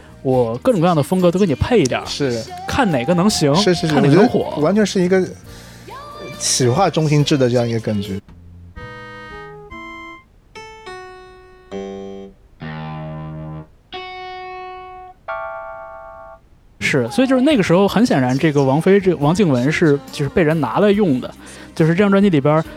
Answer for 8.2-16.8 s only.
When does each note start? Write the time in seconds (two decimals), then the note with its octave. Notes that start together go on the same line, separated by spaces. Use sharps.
8.28 F2
8.77 A#2 G#3 D#4 B4
9.30 D3 D#3 G#4
9.71 A#3 E4 C6
10.56 A4
10.87 F#4
11.72 G2
12.62 D#2
13.94 F#4
15.28 E5 G5 A5 C#6 D6 F6